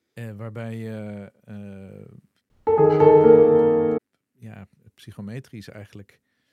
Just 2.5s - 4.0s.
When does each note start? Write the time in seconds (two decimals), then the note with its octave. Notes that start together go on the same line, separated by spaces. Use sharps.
2.67 A4
2.78 D#3 G#4
3.00 D#3 A4
3.24 A#3 A#4